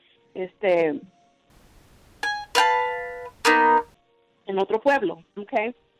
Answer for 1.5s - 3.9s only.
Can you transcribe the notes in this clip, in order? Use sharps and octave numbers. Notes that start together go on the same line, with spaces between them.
G#5
B4 F5 G5 A5
A#3 B3 D#4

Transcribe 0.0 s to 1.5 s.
este,